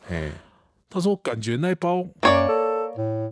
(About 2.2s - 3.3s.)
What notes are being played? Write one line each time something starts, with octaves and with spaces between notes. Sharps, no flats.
F#2 A#3 C#5 D5
A4
A2